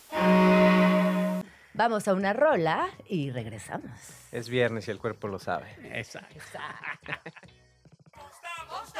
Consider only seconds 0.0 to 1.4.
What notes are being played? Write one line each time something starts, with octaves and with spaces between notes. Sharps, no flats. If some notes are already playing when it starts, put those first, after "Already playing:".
F#3 G#3 D#4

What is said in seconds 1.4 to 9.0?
Vamos a una rola y regresamos. Es viernes y el cuerpo lo sabe. Exacto. Won't